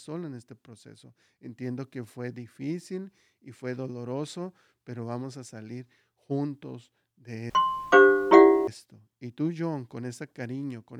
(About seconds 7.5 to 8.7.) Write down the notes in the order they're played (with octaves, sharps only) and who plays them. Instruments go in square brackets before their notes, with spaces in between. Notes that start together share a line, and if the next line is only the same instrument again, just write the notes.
[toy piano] C6
D4 G4 C5 F5 D6
E4 F4 G4 D5 E5 F#5